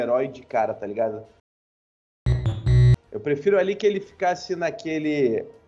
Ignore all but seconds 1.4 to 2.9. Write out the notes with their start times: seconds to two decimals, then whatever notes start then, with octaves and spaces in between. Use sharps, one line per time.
2.26 B1 B2
2.46 A2
2.66 B1 B2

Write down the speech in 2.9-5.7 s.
Eu prefiro ali que ele ficasse naquele